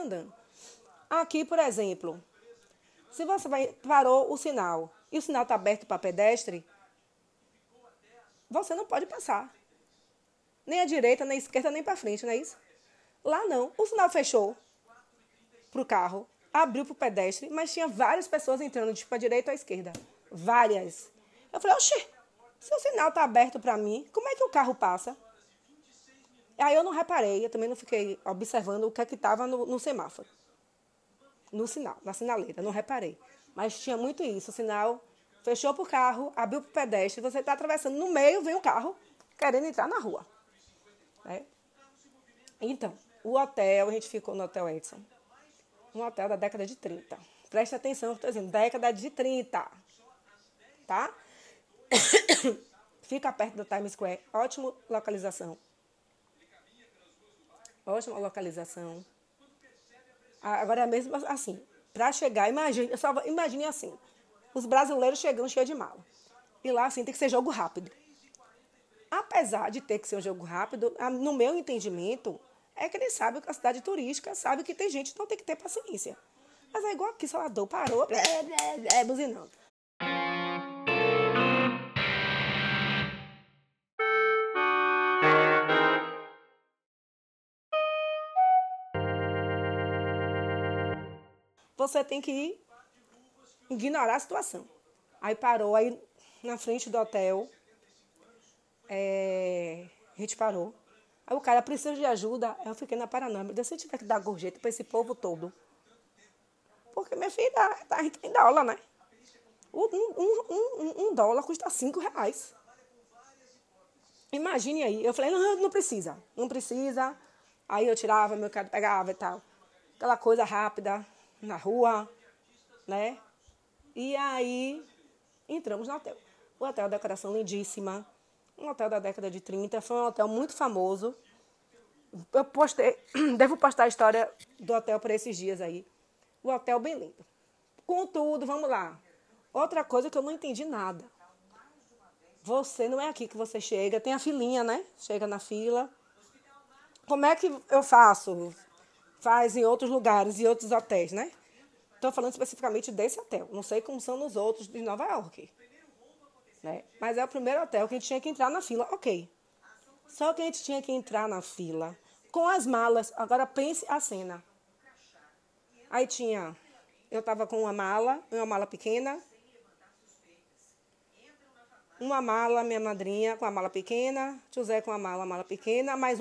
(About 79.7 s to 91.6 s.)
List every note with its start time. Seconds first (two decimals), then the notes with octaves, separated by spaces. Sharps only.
80.02 F3 C#4 F4 G#5
80.88 C2 F4 A4 A#4 D5 F5
81.36 B3 F4 C5
81.97 C#2 G3
84.00 A4 G5
84.55 D4 F#4 D#6 G6
85.22 D#3 D4 G#4 C#5
85.68 E3 C4 D#4 G#4 A#4 G5
87.73 D#5
88.36 F#5
88.94 G2 D#3 G4 A#4 C5 F5